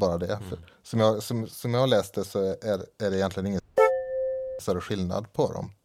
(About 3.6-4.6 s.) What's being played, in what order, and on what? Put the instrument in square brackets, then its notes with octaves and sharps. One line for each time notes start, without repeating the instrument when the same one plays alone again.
[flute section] A4 [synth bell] C5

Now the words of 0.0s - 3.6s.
bara det. Mm. För, som, jag, som, som jag läste så är, är det egentligen ingen